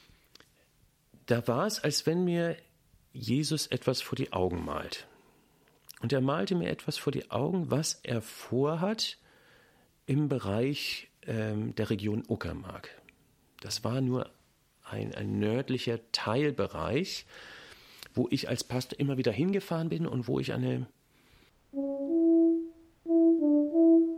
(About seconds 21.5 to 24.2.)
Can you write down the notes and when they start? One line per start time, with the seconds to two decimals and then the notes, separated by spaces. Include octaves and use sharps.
21.74 C#4
22.08 E4
23.07 E4
23.40 D4
23.73 E4